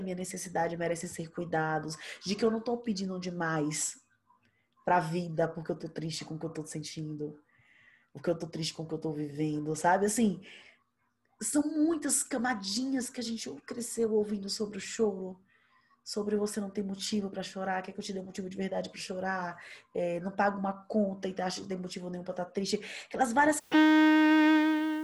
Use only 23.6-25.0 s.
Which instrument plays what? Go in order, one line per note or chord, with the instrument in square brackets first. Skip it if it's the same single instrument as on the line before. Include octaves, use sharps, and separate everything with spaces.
[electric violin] D#4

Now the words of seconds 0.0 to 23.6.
minha necessidade merecem ser cuidados, de que eu não estou pedindo demais para a vida porque eu estou triste com o que eu estou sentindo porque eu tô triste com o que eu tô vivendo, sabe? Assim, são muitas camadinhas que a gente cresceu ouvindo sobre o choro, sobre você não ter motivo para chorar, quer que eu te dê motivo de verdade para chorar, é, não paga uma conta e acha que não tem motivo nenhum para estar tá triste. Aquelas várias